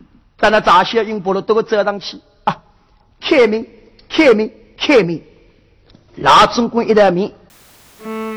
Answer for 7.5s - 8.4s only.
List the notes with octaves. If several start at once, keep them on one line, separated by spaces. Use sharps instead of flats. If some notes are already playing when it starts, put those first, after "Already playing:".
A3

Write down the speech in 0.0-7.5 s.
在那早些运波了都给走上去啊！开门，开门，开门！老总管一道面，